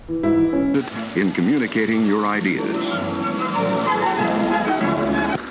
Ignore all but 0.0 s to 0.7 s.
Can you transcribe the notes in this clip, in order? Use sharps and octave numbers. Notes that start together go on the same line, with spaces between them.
E3
G#2 E4
E3
C#4